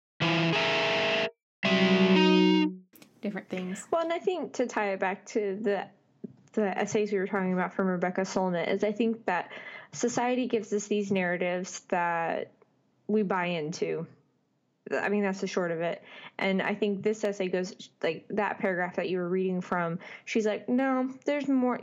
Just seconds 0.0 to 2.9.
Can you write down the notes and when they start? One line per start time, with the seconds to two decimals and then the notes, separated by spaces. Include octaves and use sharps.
0.21 E3 F3
0.53 G#4 A#4 E5
1.65 F#3 G3 E5
2.16 D#4